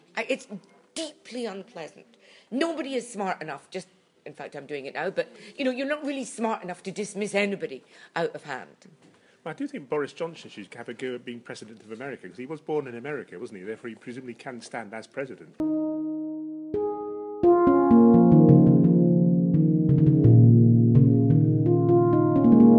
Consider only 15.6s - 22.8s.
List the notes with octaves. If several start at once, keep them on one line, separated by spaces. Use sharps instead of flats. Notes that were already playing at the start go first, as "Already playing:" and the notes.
Already playing: D#4
G#4
F4
C#4
A#3
F3
D#3
C#3
C#3
F3
D#3
C#3
D#3
C#3
A#2
C#3
D#3
F4
F4
D#4
C#4
A#3
G#3
A#3